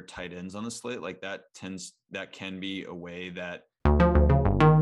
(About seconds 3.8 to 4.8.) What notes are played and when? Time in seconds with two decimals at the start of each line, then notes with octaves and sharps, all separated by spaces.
3.85 D2
4.00 F3
4.15 D2
4.30 C#3
4.45 G1
4.60 D#3